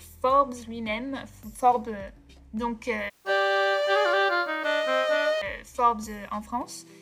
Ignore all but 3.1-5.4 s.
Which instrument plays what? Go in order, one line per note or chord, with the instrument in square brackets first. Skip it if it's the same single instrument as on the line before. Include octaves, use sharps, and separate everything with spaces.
[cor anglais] G4 [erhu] D5
[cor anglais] G4
G#4
F4
G4
F4
D#4
[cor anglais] D4 [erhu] D#5
[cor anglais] C4
D4